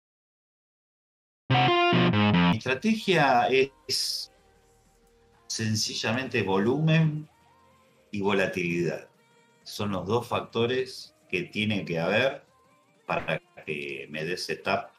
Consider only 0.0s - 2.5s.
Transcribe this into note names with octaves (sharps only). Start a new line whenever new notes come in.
C3 F#5
F4
B2 F3
G#2
F2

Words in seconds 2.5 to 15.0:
estrategia es sencillamente volumen y volatilidad. Son los dos factores que tiene que haber para que me dé setup